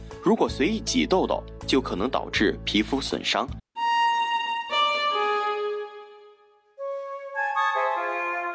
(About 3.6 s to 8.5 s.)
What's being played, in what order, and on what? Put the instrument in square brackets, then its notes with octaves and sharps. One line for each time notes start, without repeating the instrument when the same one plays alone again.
[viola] A#5
D5
G#4
[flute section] C#5
G#5 A5 G#6
A5 C#6 D#6
G#4 C5 E5
F4